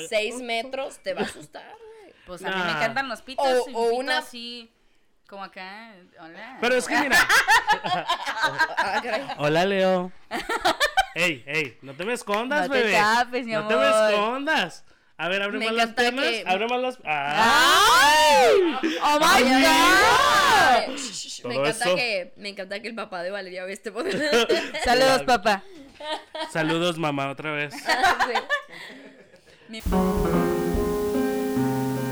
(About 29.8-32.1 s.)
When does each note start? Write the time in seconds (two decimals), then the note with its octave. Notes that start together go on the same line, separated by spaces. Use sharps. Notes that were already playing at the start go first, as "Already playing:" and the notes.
29.86 F3
29.91 F#3 G#3
30.16 D#3
30.25 E3
30.33 F3 C4
30.74 F3 G#3
31.14 C4
31.56 C3
31.96 C4